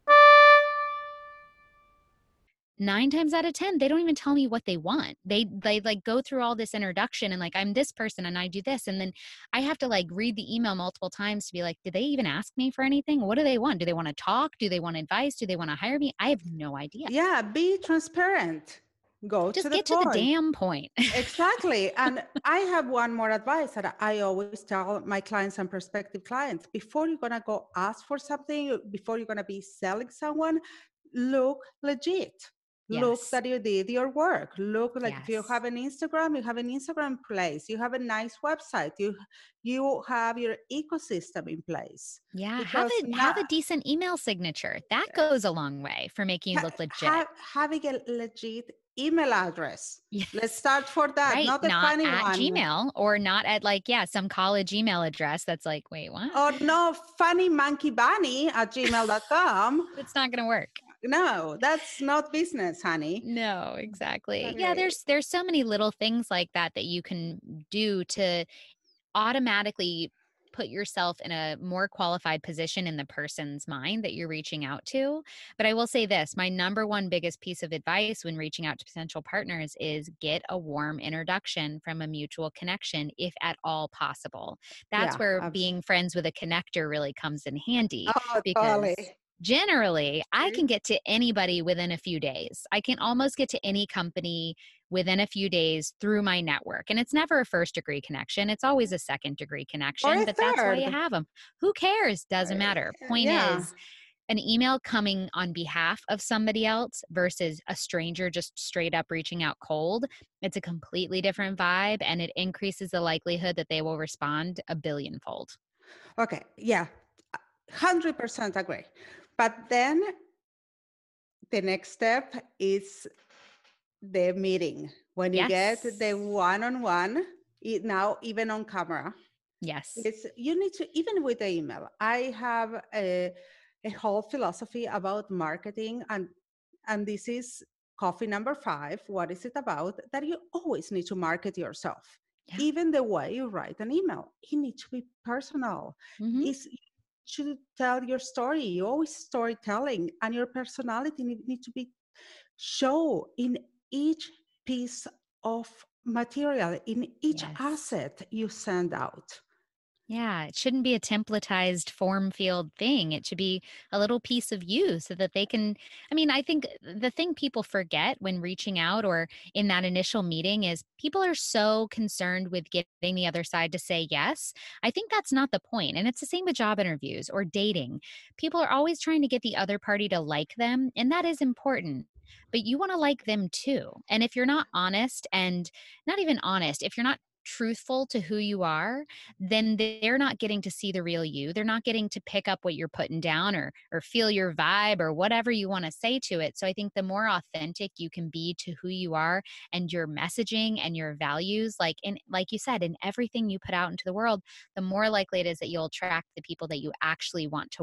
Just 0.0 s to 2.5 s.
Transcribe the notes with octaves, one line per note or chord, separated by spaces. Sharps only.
D5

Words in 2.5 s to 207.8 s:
nine times out of ten they don't even tell me what they want. They they like go through all this introduction and like i'm this person and i do this. And then i have to like read the email multiple times to be like did they even ask me for anything? What do they want? Do they want to talk? Do they want advice? Do they want to hire me? I have no idea. Yeah be transparent go just to the get point. to the damn point. Exactly. And i have one more advice that i always tell my clients and prospective clients. Before you're going to go ask for something before you're going to be selling someone look legit. Yes. look that you did your work. Look like yes. if you have an instagram you have an instagram place. You have a nice website. You you have your ecosystem in place. Yeah have a have a decent email signature. That goes a long way for making you look legit. have, having a legit email address. Yes. Let's start for that. Right. Not not funny at one. Gmail or not at like, yeah, some college email address that's like, wait, what? Or no, funny monkey bunny at gmail.com. it's not gonna work. No, that's not business, honey. No, exactly. Okay. Yeah, there's there's so many little things like that that you can do to automatically put yourself in a more qualified position in the person's mind that you're reaching out to. But I will say this my number one biggest piece of advice when reaching out to potential partners is get a warm introduction from a mutual connection, if at all possible. That's yeah, where absolutely. being friends with a connector really comes in handy. Oh, because totally generally i can get to anybody within a few days. I can almost get to any company within a few days through my network and it's never a first degree connection it's always a second degree connection but that's why you have them who cares? Doesn't matter. Point yeah. is an email coming on behalf of somebody else versus a stranger just straight up reaching out cold it's a completely different vibe and it increases the likelihood that they will respond a billionfold. Okay. Yeah. 100% agree but then the next step is the meeting. When you yes. get the one-on-one, now even on camera. Yes. It's you need to even with the email. I have a, a whole philosophy about marketing and and this is coffee number five. What is it about? That you always need to market yourself. Yeah. Even the way you write an email, it needs to be personal. Mm-hmm. It's, to tell your story. You always storytelling, and your personality need, need to be show in each piece of material, in each yes. asset you send out. Yeah, it shouldn't be a templatized form field thing. It should be a little piece of you so that they can. I mean, I think uh, the thing people forget when reaching out or in that initial meeting is people are so concerned with getting the other side to say yes. I think that's not the point. And it's the same with job interviews or dating. People are always trying to get the other party to like them, and that is important but you want to like them too. And if you're not honest and not even honest, if you're not truthful to who you are, then they're not getting to see the real you. They're not getting to pick up what you're putting down or or feel your vibe or whatever you want to say to it. So I think the more authentic you can be to who you are and your messaging and your values, like in like you said, in everything you put out into the world, the more likely it is that you'll attract the people that you actually want to